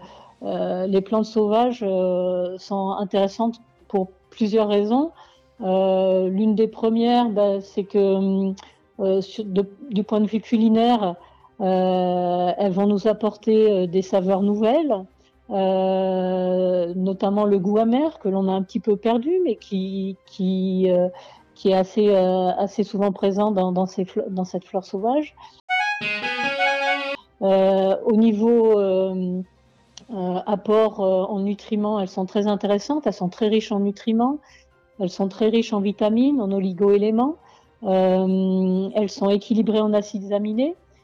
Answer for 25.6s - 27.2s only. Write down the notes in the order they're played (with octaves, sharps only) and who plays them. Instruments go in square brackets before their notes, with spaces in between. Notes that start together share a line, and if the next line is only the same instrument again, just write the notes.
[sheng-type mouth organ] F#5
G#5
[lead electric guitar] G#3
[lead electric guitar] B3 [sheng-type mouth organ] G#5
[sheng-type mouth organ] G#5
[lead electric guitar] C#4
[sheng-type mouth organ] F#5
G#5
G#5
F#5